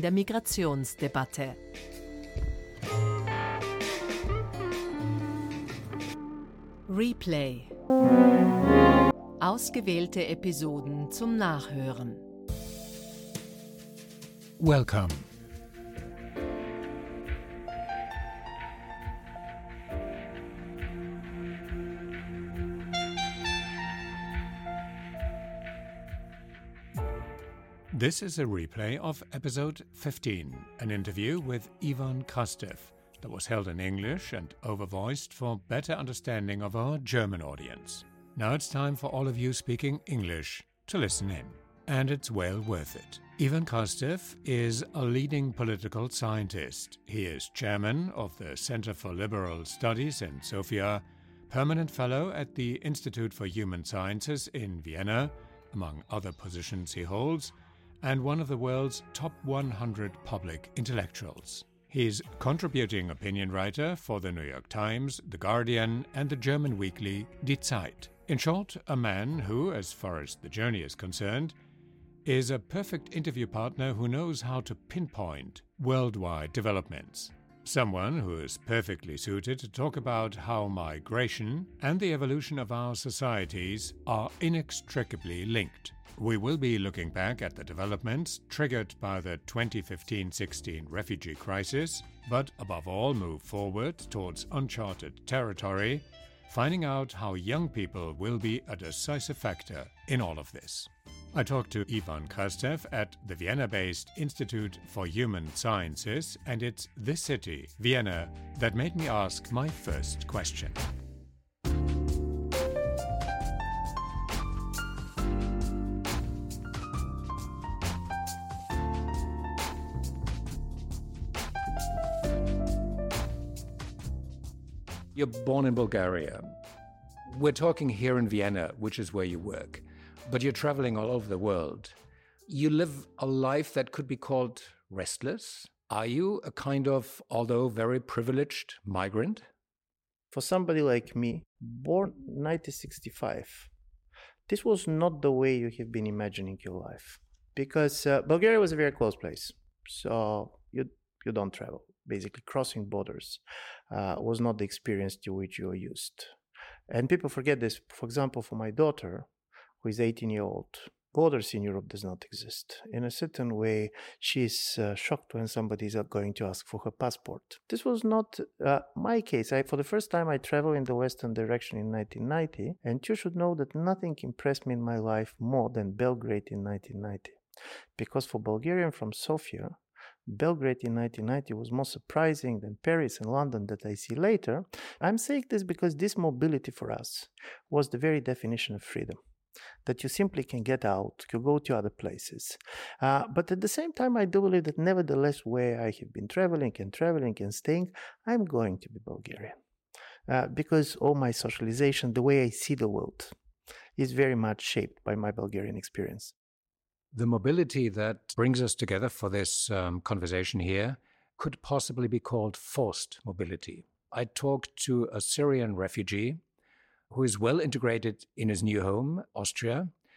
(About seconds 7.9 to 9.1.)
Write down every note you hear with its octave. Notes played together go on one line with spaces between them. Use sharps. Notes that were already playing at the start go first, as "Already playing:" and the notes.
Already playing: C4
B2 F#3 B3
D#2 D#3 G#3 C4 C#4 F4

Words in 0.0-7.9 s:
der Migrationsdebatte. Replay.